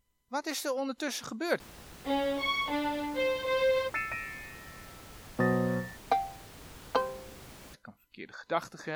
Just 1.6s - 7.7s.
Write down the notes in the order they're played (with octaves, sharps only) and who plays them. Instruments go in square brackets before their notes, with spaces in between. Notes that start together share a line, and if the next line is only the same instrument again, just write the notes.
[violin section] C#4
C#6
D4
C5
C5
[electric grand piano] E6 A6 C7 C#7 D#7 E7
A#6 D7 D#7
B2 F#3 C5 D#6 A6 A#6
[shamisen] F5 G5
G3 C5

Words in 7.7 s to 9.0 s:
Ik kan verkeerde gedachten